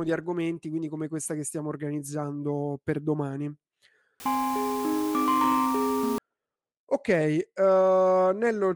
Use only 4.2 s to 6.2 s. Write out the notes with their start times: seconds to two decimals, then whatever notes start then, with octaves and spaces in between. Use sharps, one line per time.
4.25 C4 G#5 C6
4.56 G#4
4.85 D#4
5.15 C4 D6
5.28 C6
5.41 C4 A#5 D6
5.74 G#4
6.03 A#3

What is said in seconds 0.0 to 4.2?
di argomenti, quindi come questa che stiamo organizzando per domani.